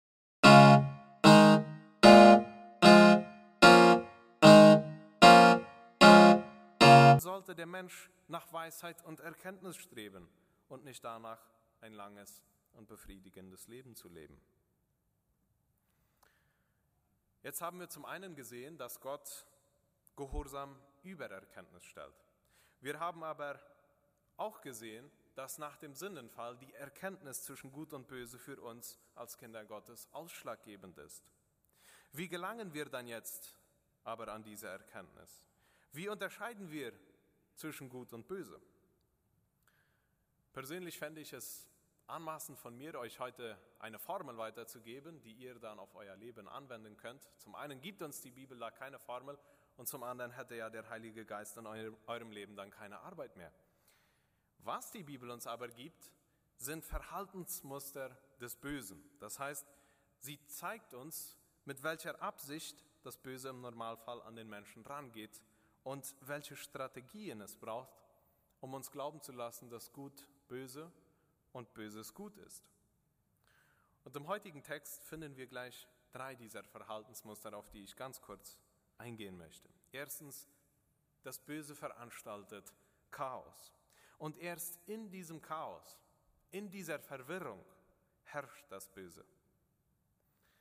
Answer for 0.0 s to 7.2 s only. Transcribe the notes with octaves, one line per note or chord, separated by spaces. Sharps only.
C#3 G#3 C#4 F4
D#3 G#3 D#4
A#2 G#3 F4
F3 G#3 F4
F3 A#3 C#4 F4
D#3 G#3 D#4
F3 A#3 C#4 F4
F3 G#3 C#4 F4
C#3 A#3 F4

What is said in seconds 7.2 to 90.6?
sollte der Mensch nach Weisheit und Erkenntnis streben und nicht danach ein langes und befriedigendes Leben zu leben. Jetzt haben wir zum einen gesehen, dass Gott Gehorsam über Erkenntnis stellt. Wir haben aber auch gesehen, dass nach dem Sündenfall die Erkenntnis zwischen Gut und Böse für uns als Kinder Gottes ausschlaggebend ist. Wie gelangen wir dann jetzt aber an diese Erkenntnis? Wie unterscheiden wir zwischen Gut und Böse? Persönlich fände ich es anmaßend von mir, euch heute eine Formel weiterzugeben, die ihr dann auf euer Leben anwenden könnt. Zum einen gibt uns die Bibel da keine Formel und zum anderen hätte ja der Heilige Geist in eurem Leben dann keine Arbeit mehr. Was die Bibel uns aber gibt, sind Verhaltensmuster des Bösen. Das heißt, sie zeigt uns, mit welcher Absicht das Böse im Normalfall an den Menschen rangeht und welche Strategien es braucht, um uns glauben zu lassen, dass Gut böse und Böses gut ist. Und im heutigen Text finden wir gleich drei dieser Verhaltensmuster, auf die ich ganz kurz eingehen möchte. Erstens, das Böse veranstaltet Chaos. Und erst in diesem Chaos, in dieser Verwirrung herrscht das Böse.